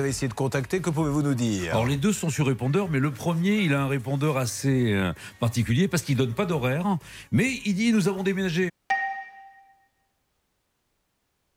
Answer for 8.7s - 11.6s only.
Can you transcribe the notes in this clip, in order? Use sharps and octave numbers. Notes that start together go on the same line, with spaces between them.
G5 A#6